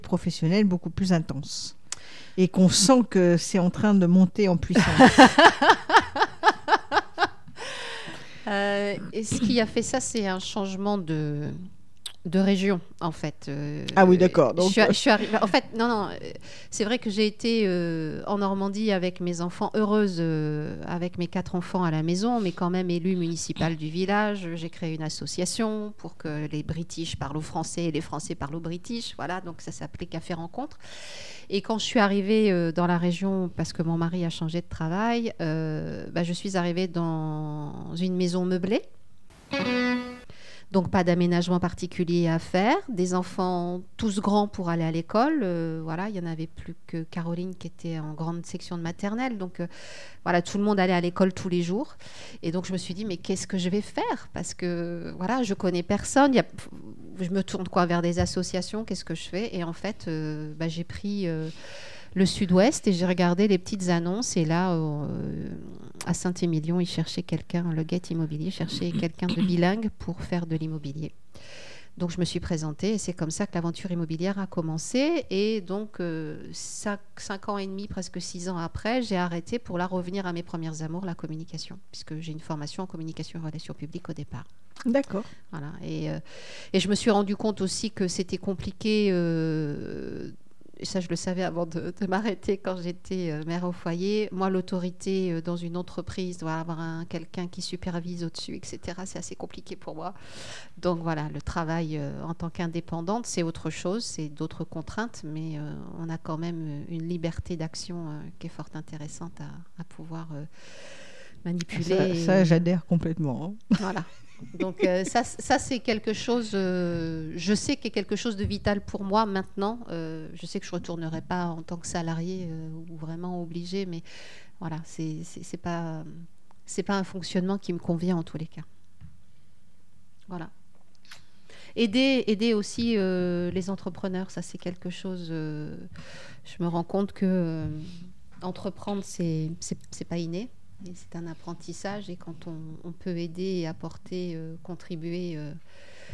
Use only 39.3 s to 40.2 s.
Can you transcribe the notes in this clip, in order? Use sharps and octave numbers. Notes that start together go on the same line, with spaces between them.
C#4
F#3
B3